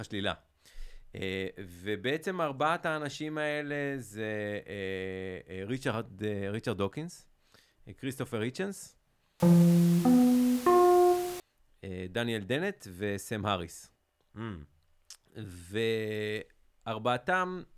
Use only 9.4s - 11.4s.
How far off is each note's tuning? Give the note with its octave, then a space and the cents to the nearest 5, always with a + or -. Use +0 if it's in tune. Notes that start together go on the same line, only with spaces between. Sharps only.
F3 -30
B3 +10
F4 +35